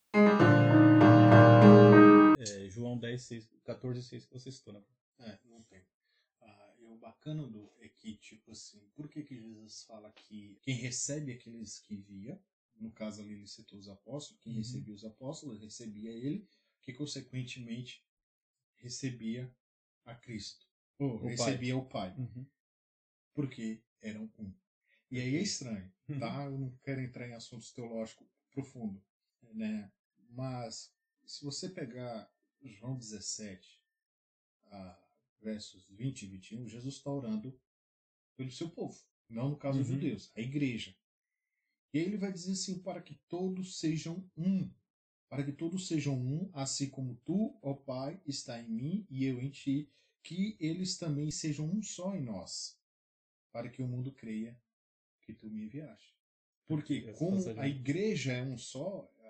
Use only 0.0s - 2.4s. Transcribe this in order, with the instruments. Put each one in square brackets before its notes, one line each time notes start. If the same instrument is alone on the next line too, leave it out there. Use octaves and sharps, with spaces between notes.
[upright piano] G#3
G3
[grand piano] A#2 [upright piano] D3 F3
[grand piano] D#4
[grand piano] A#2 [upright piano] D#3 G3
[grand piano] A#2 [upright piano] D#3 G3
[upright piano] D#3 G3 [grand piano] G#3
[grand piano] D#4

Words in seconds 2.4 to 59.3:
É, João 10, 6, 14, 6 que você citou, né? É, não tem. Ah, e o bacana do, é que, tipo assim, por que, que Jesus fala que quem recebe aqueles que via, no caso ali ele citou os apóstolos, quem Uhum. recebia os apóstolos, recebia ele, que consequentemente recebia a Cristo. Ou O Pai. recebia o Pai. Uhum. Porque eram um. E aí é estranho, tá? Eu não quero entrar em assuntos teológicos profundos, né? Mas se você pegar João 17, ah, versos 20 e 21, Jesus está orando pelo seu povo, não no caso Uhum. dos judeus, a igreja. E aí ele vai dizer assim: para que todos sejam um. Para que todos sejam um, assim como tu, ó Pai, está em mim e eu em ti, que eles também sejam um só em nós, para que o mundo creia que tu me enviaste. Porque, como a igreja é um só,